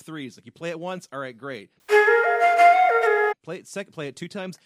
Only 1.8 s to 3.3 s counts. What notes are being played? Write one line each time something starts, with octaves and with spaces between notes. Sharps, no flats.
G#4
A#4
F5
F5
F5
F#5
A#4
A#4
G#4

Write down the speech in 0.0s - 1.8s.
threes, like you play it once, all right, great.